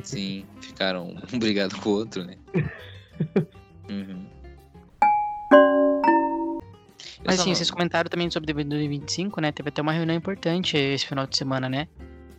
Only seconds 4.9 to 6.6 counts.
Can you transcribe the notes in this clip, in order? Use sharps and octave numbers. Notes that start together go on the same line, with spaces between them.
G#5
C#4 F#4 D5 C6
E4 A#5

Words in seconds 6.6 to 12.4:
Mas sim, não- vocês comentaram também sobre 2025, né? Teve até uma reunião importante esse final de semana, né?